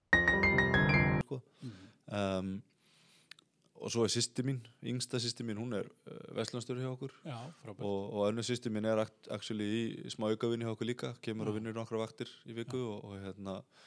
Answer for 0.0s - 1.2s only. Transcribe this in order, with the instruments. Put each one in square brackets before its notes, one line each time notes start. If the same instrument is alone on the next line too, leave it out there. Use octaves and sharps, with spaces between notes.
[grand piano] F2 A#6
A#6
G3
C7
C3
A#6
G1 G#6
D7
F2 C7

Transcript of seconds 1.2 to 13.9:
og svo er sýsti mín, yngsta sýsti mín, hún er uh, veslanstjóri hjá okkur. Já, og, og önnur sýsti mín er act- actually í smá aukavinni hjá okkur líka, kemur og vinnur nokkra vaktir í viku og, og hérna,